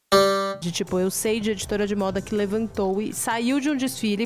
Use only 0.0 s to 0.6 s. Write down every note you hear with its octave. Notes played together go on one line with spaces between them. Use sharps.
G3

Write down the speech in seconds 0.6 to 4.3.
De tipo, eu sei de editora de moda que levantou e saiu de um desfile